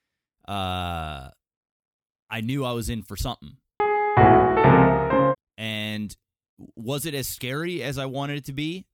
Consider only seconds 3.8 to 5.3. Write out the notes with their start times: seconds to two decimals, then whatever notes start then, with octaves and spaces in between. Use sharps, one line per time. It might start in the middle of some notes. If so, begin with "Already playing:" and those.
Already playing: G#4
4.17 B1 A2 E3 G#3 F#4
4.57 A4
4.64 C#2 C3 F3 G#3 A#4
5.10 C#3 C5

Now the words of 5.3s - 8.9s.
And was it as scary as I wanted it to be?